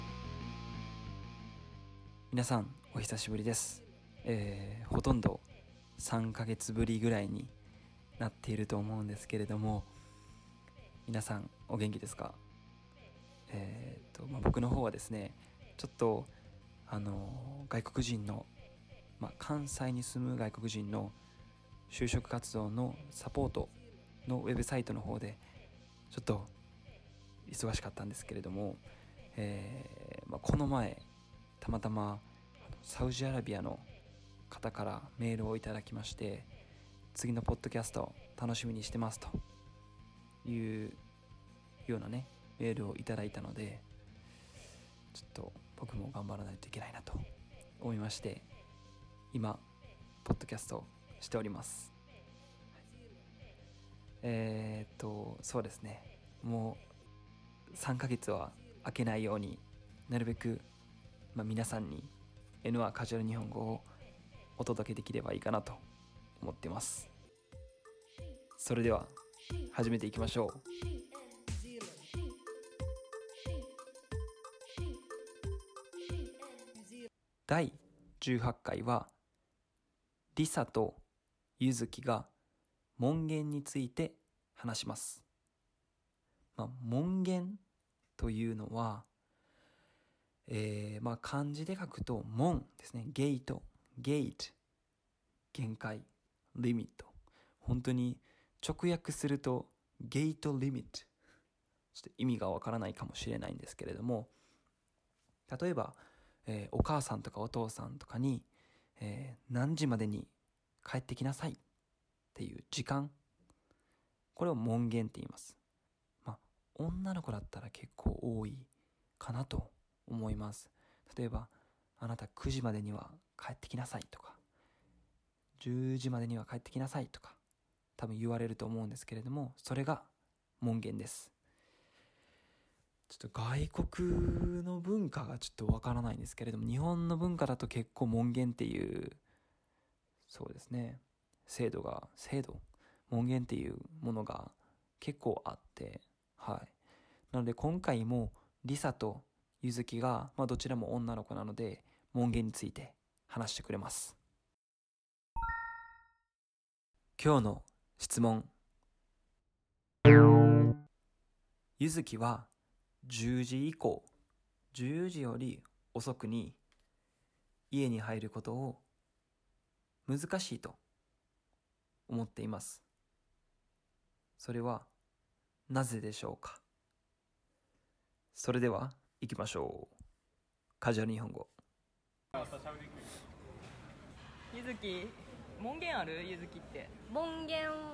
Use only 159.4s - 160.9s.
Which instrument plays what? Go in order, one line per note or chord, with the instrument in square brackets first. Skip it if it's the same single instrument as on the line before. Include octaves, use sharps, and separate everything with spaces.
[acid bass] A#2 [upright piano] D3